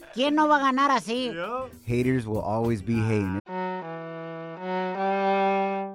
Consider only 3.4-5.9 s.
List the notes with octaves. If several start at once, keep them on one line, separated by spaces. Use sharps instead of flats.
F#3
E3
F#3
G3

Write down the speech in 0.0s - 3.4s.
¿quién no va a ganar así? Haters will always be hating.